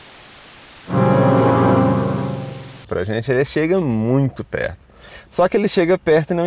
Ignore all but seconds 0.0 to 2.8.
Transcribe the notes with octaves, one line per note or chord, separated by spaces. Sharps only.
A#1 F#2 C#3 E3 G3 C4